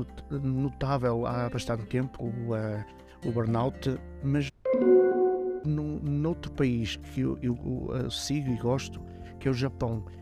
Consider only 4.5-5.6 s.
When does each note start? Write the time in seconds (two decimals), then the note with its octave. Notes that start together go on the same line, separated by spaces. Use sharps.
4.65 C5
4.74 B3
4.82 F#4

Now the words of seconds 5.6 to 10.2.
no, noutro país que eu, eu, eu, sigo e gosto, que é o Japão,